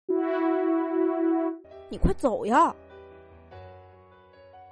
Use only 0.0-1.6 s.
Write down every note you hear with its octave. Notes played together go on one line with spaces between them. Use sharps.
E4 F#4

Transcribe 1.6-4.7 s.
你快走呀！